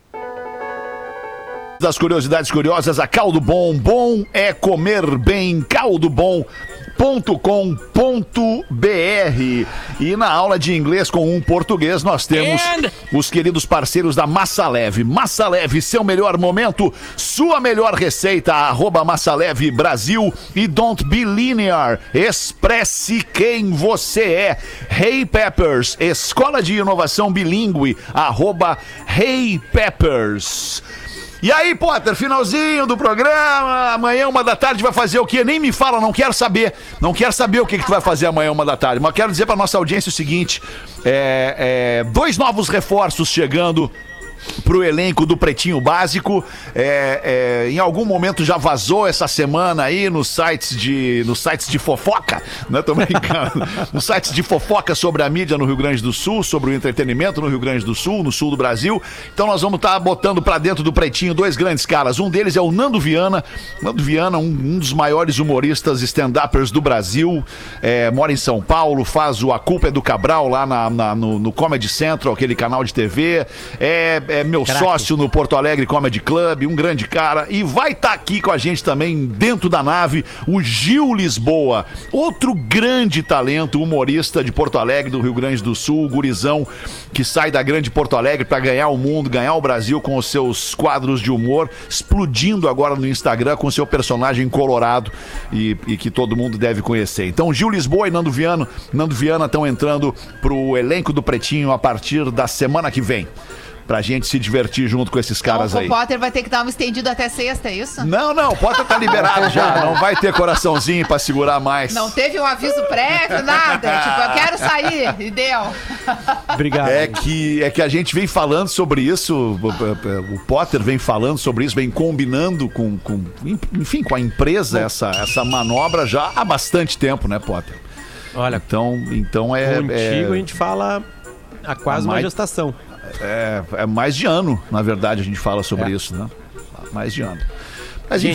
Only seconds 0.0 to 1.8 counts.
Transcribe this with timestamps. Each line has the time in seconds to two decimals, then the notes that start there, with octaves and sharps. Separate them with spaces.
0.14 B3 A4
0.22 B4
0.29 A4
0.37 B4
0.45 A4
0.53 B4
0.59 A4 C#5
0.69 B4
0.77 A4
0.84 B4
0.92 A4
1.00 B4
1.03 A4 G5
1.15 B4
1.23 A4
1.31 B4
1.39 A4
1.47 B3 B4
1.54 A4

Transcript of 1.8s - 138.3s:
das curiosidades curiosas. A Caldo Bom. Bom é comer bem. Caldo Bom. .com.br e na aula de inglês com um português nós temos os queridos parceiros da Massa Leve. Massa Leve, seu melhor momento, sua melhor receita, arroba Massa Leve Brasil e Don't Be Linear, expresse quem você é. Hey Peppers, escola de inovação bilíngue, arroba Hey Peppers. E aí, Potter, finalzinho do programa. Amanhã, uma da tarde, vai fazer o quê? Nem me fala, não quero saber. Não quero saber o que, que tu vai fazer amanhã, uma da tarde. Mas quero dizer pra nossa audiência o seguinte: é, é, dois novos reforços chegando. Pro elenco do Pretinho Básico. É, é, em algum momento já vazou essa semana aí nos sites de, nos sites de fofoca, né? Tô brincando. nos sites de fofoca sobre a mídia no Rio Grande do Sul, sobre o entretenimento no Rio Grande do Sul, no sul do Brasil. Então nós vamos estar botando pra dentro do Pretinho dois grandes caras. Um deles é o Nando Viana. Nando Viana, um, um dos maiores humoristas stand-uppers do Brasil. É, mora em São Paulo, faz o A Culpa é do Cabral lá na- na- no, no Comedy Central, aquele canal de TV. É, é meu sócio no Porto Alegre Comedy Club, um grande cara. E vai estar aqui com a gente também, dentro da nave, o Gil Lisboa, outro grande talento, humorista de Porto Alegre, do Rio Grande do Sul, gurizão, que sai da grande Porto Alegre para ganhar o mundo, ganhar o Brasil com os seus quadros de humor, explodindo agora no Instagram com seu personagem colorado e, e que todo mundo deve conhecer. Então, Gil Lisboa e Nando Viana, Nando Viana estão entrando pro elenco do Pretinho a partir da semana que vem. Pra gente se divertir junto com esses caras Então, aí. o Potter vai ter que dar um estendido até sexta, é isso? Não, não, o Potter tá liberado já. Não vai ter coraçãozinho pra segurar mais. Não teve um aviso prévio, nada. tipo, eu quero sair. E deu. Obrigado. É que, é que a gente vem falando sobre isso, o, Potter vem falando sobre isso, vem combinando com, com enfim, com a empresa essa, essa manobra já há bastante tempo, né, Potter? Olha, Então, então é, contigo é, a gente fala há quase uma mais- gestação. É, é mais de ano, na verdade, a gente fala sobre isso, né? Mais de ano. Mas Gente,